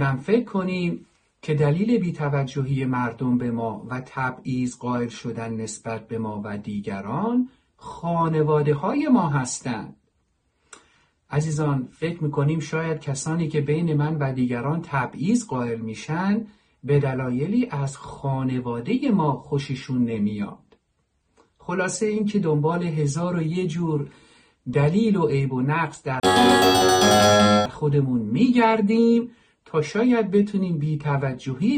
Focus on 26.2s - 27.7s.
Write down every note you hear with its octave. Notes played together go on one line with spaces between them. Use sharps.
F#2 C#4
B3
F#2
C#4
F#2 E5
F#5
F#2
F#5
G#2 G#5
F#5
G#2 G#5
G#2